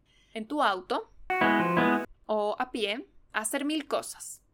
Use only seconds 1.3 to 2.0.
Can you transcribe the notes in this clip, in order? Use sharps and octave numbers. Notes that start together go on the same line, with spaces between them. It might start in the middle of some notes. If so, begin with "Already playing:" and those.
Already playing: F#4
G#3 B3 E4
F3
G#3 B3 E4